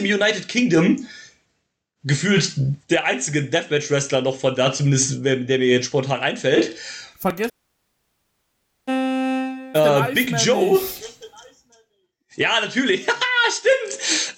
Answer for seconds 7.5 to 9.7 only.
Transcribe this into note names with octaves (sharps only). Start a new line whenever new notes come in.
C4